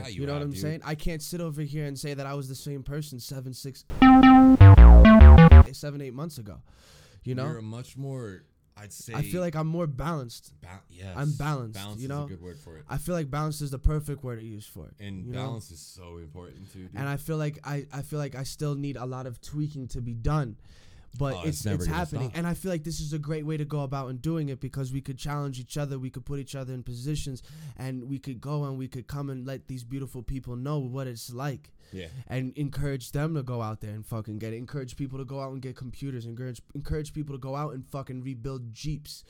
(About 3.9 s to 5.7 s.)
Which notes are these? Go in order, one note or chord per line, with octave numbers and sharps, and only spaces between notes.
C4
C4
G2
A#1
A3
D2
E3
D#2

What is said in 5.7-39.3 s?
seven, eight months ago. You know, You're a much more, I'd say. I feel like I'm more balanced. ba- yes, I'm balanced, Balance you is know? a good word for it. I feel like balance is the perfect word to use for it. and you know? balance is so important too. Dude. and I feel like I, I feel like I still need a lot of tweaking to be done. But Oh, it's it's it's happening. stop. And I feel like this is a great way to go about and doing it because we could challenge each other, we could put each other in positions and we could go and we could come and let these beautiful people know what it's like. yeah, And encourage them to go out there and fucking get it. Encourage people to go out and get computers. Encourage encourage people to go out and fucking rebuild Jeeps.